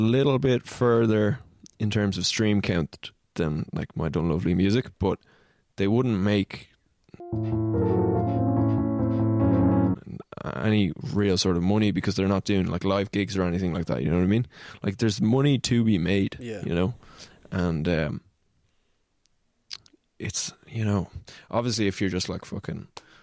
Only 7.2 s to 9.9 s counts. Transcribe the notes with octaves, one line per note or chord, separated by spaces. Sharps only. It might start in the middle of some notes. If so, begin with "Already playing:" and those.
Already playing: F4
A2
A2
F#2 A#4
A4
F#4
F3 A4
A2 F4
C#4
A2 C4
C#4
A2 C#4
A2
A2 C4
A2
F#2 C#4
C4
F#2 C#4
C#4